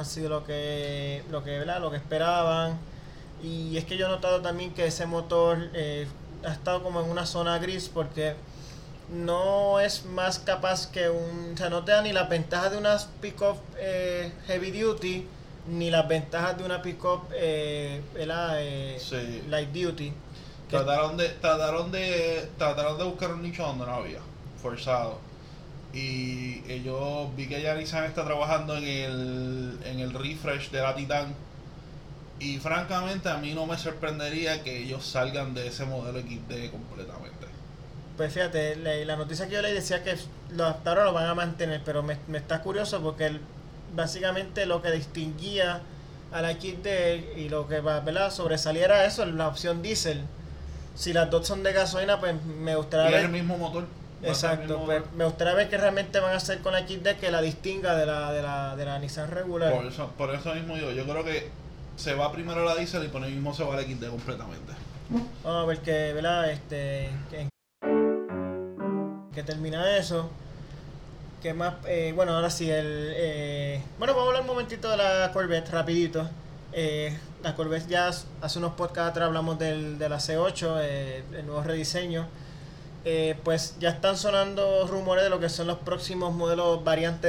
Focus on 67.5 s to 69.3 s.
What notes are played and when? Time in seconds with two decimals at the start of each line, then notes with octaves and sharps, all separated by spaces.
67.82 A3 D4 F#4 A4
68.29 F#2
68.77 D#3 G3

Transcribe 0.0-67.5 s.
sido lo que lo que ¿verdad? lo que esperaban y es que yo he notado también que ese motor eh, ha estado como en una zona gris porque no es más capaz que un o sea no te da ni las ventajas de unas pick-up eh, heavy duty ni las ventajas de una pick-up eh, eh, Sí. light duty Trataron de, trataron de, trataron de buscar un nicho donde no había, forzado. Y ellos vi que ya Nissan está trabajando en el, en el refresh de la Titan. Y francamente a mí no me sorprendería que ellos salgan de ese modelo XD completamente. Pues fíjate, la, la noticia que yo leí decía que lo, hasta ahora lo van a mantener, pero me, me está curioso porque el- básicamente lo que distinguía a la XD y lo que va, ¿verdad? sobresaliera eso, la opción diésel. Si las dos son de gasolina, pues me gustaría Y es ver. el mismo motor. Exacto, pues me gustaría ver que realmente van a hacer con la XD que la distinga de la, de la, de la Nissan regular. Por eso, por eso mismo yo, yo creo que se va primero la diesel y por ahí mismo se va la XD completamente. Vamos a ver qué, ¿verdad? Este, que- en